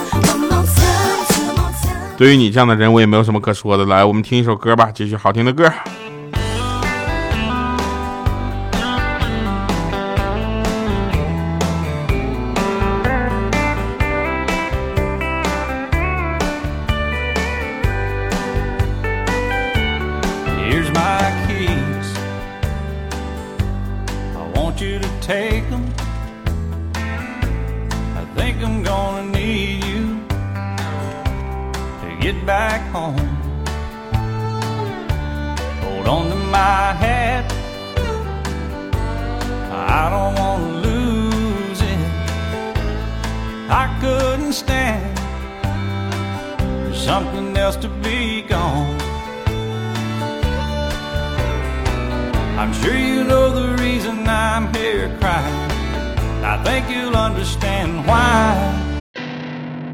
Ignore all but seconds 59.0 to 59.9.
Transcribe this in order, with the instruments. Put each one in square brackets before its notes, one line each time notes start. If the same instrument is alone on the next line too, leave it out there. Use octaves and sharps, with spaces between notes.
[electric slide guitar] D3 D#3 B3 F4 B4 C5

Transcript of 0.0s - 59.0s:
对于你这样的人，我也没有什么可说的。来，我们听一首歌吧，继续好听的歌。I'm sure you know the reason I'm here crying. I think you'll understand why